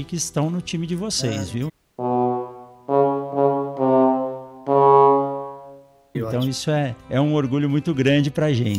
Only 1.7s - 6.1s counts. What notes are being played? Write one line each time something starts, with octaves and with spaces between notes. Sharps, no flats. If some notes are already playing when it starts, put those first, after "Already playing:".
B2
C#3
C#3
C3
C#3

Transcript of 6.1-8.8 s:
Então ótimo. isso é, é um orgulho muito grande pra gente.